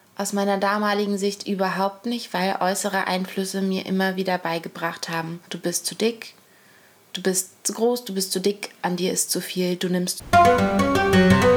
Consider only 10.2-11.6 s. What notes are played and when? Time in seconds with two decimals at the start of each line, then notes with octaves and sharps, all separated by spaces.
10.33 F4
10.45 B3
10.58 G3
10.79 C#4
10.95 G4
11.13 F#3
11.30 C3
11.42 B3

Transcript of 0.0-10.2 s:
aus meiner damaligen Sicht überhaupt nicht, weil äußere Einflüsse mir immer wieder beigebracht haben, du bist zu dick, du bist zu groß, du bist zu dick, an dir ist zu viel, du nimmst